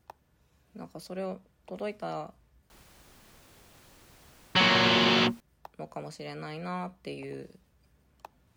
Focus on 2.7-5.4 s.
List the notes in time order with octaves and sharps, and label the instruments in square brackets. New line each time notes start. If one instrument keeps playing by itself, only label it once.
[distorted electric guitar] A#2 F#3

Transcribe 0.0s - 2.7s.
なんかそれを届いた